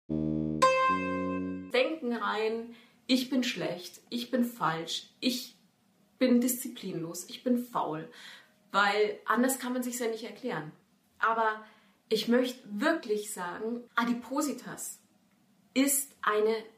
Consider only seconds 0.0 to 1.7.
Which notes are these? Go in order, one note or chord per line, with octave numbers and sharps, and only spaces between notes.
D#2
C5
F#2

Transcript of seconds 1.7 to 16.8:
Denken rein, ich bin schlecht, ich bin falsch, ich bin disziplinlos, ich bin faul, weil anders kann man sich ja nicht erklären. Aber ich möchte wirklich sagen, Adipositas ist eine